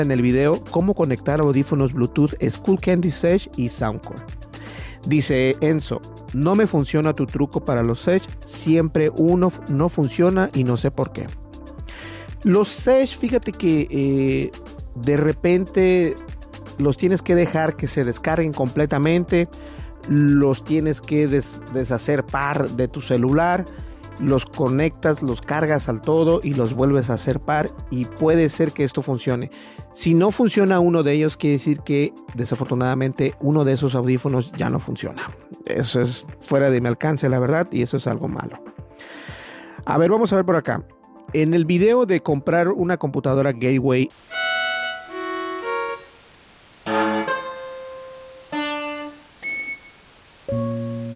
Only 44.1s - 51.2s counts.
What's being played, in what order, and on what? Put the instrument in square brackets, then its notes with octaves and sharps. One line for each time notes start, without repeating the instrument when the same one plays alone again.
[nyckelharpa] E5 F#5
E4 F#4
A#4 C#5
[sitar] G#2
C5
D4
[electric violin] C#7
[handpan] A#2 C#5